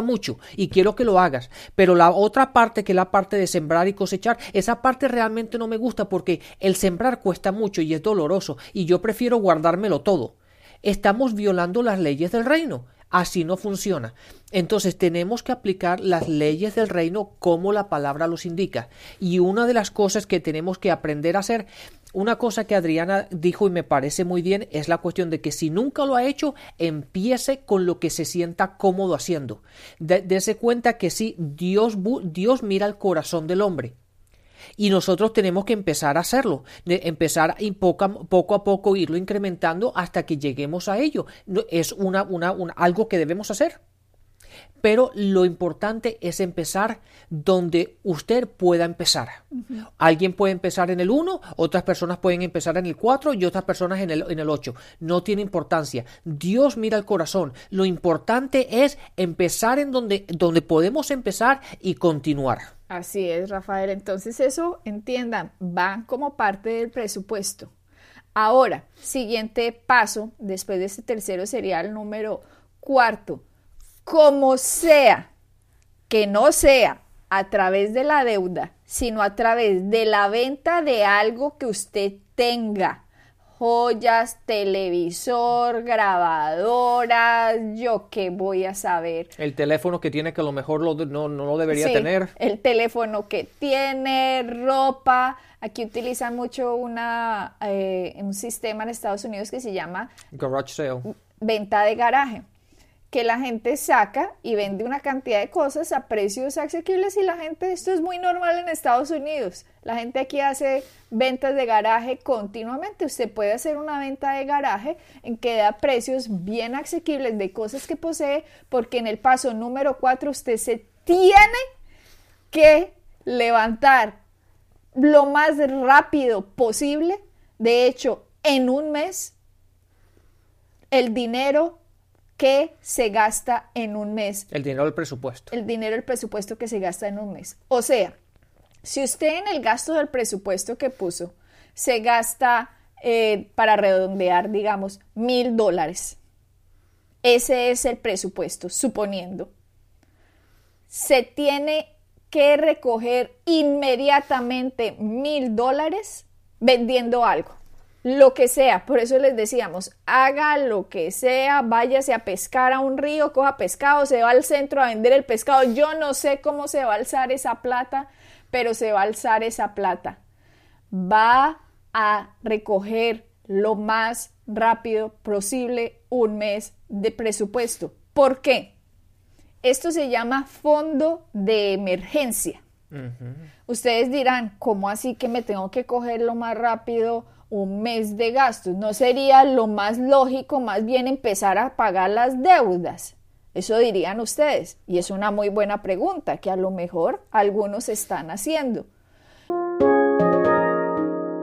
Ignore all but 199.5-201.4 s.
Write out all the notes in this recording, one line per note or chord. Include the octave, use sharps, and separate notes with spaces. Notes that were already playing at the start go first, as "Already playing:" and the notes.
Already playing: F4
C#4 G#4 C#5
F3 D#5
C#5
A#4 D#5
F3
D#4